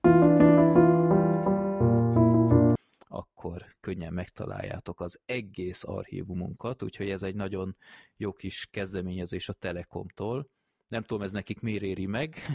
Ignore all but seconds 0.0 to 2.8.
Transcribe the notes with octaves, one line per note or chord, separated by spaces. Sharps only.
E3 F4
D4
E3 D4
E4
E3 F4
G3
G3
A#2
A#2 E4
E4
A#2 D4